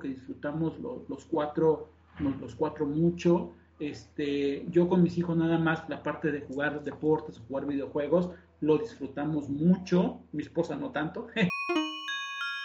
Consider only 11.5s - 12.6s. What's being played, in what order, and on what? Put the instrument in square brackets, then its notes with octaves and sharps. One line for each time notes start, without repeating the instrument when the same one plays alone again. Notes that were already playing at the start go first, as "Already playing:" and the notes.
Already playing: [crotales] C#6 D#7
[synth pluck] F4
[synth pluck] D#4 [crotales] F#7
[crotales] G#6
F6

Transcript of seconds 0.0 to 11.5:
que disfrutamos los, cuatro, los cuatro mucho. Este, yo con mis hijos nada más la parte de jugar deportes, jugar videojuegos, lo disfrutamos mucho, mi esposa no tanto,